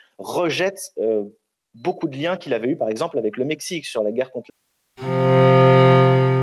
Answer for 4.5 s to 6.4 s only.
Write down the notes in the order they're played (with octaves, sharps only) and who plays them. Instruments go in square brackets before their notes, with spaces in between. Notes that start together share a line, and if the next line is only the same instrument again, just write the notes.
[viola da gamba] C3 F3